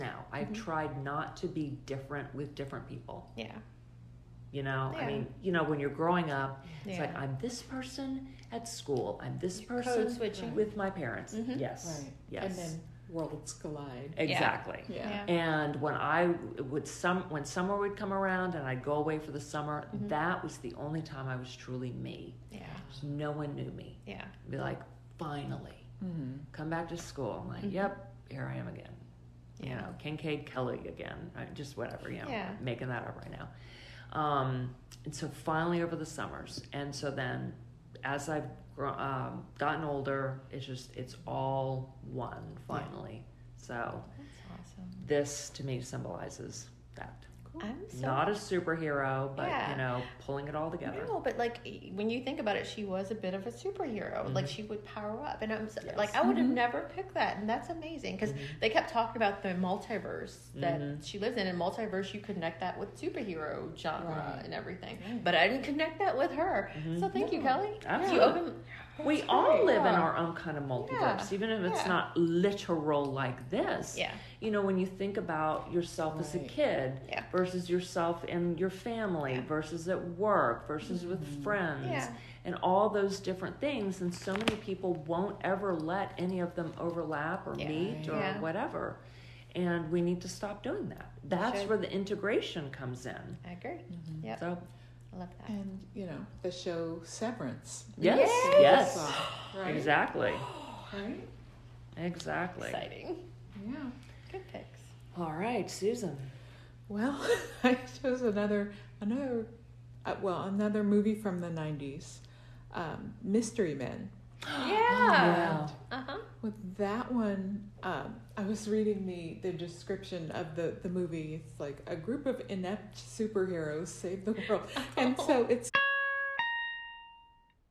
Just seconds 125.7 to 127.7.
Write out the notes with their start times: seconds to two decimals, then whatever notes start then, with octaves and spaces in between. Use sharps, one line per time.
125.75 C#5
126.39 A#5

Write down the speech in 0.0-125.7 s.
now. I've tried not to be different with different people. Yeah. You know, I mean, you know, when you're growing up, it's like I'm this person at school. I'm this Code person with my parents. Mhm. Yes, right yes. and then worlds collide. Exactly. Yeah. And when I would some when summer would come around and I'd go away for the summer, Mm-hmm. that was the only time I was truly me. Yeah. No one knew me. Yeah. Be like, finally, Mm-hmm. come back to school. I'm like, Mhm. yep, here I am again. You Yeah. know, Kincaid Kelly again. Right? Just whatever, you know, Yeah. making that up right now. Um, and so finally over the summers. And so then as I've gro- um, gotten older, it's just, it's all one finally. So That's awesome. this to me symbolizes that. I'm so Not a superhero, but Yeah. you know, pulling it all together. No, but like when you think about it, she was a bit of a superhero. Like Mhm. she would power up, and I'm so, Yes. like I would have Mhm. never picked that, and that's amazing because Mhm. they kept talking about the multiverse that Mhm. she lives in. And multiverse, you connect that with superhero genre Right. and everything, Right. but I didn't connect that with her. Mhm. So thank you, No. Kelly. You Absolutely. Open. We That's all right. live in our own kind of multiverse, Yeah. even if it's Yeah. not literal like this. Yeah. You know, when you think about yourself as a kid Yeah. versus yourself and your family Yeah. versus at work versus with friends Yeah. and all those different things, and so many people won't ever let any of them overlap or Yeah. meet or Yeah. whatever. And we need to stop doing that. That's should. where the integration comes in. I agree. Mhm. Yep. So, I love that. And you know the show Severance. yes, Yes! yes, right? exactly, Right. exactly. Exciting. Yeah. Good picks. All right, Susan. Well, I chose another another uh, well another movie from the '90s, um, Mystery Men. Yeah. Uh huh. With that one, um, I was reading the, the description of the, the movie. It's like a group of inept superheroes save the world. And so it's